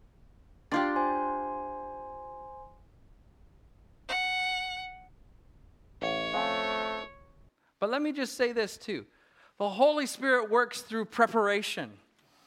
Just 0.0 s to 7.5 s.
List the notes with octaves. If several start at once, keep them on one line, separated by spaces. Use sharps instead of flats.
D4 F4 G4 C6 D6 A6
C5 G#5 C6
F#5
A1 C#5
F3 A3 C4 C#4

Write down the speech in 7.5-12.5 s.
But let me just say this too the Holy Spirit works through preparation